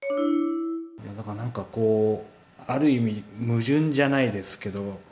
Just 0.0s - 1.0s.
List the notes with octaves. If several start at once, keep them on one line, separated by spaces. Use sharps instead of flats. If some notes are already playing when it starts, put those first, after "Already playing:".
C#5
D4
E4